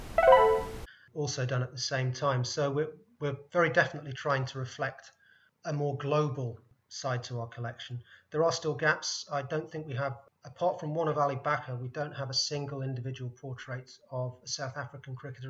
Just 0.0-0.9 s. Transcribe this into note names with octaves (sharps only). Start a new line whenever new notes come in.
A4 C5 E5 F#5 B5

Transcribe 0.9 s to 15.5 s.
also done at the same time. So we're, we're very definitely trying to reflect a more global side to our collection. There are still gaps. I don't think we have, apart from one of Ali Bacher, we don't have a single individual portrait of a South African cricketer.